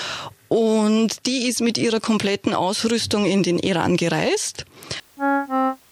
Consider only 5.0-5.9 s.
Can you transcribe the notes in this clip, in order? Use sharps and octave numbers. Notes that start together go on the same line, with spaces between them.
C#4
C4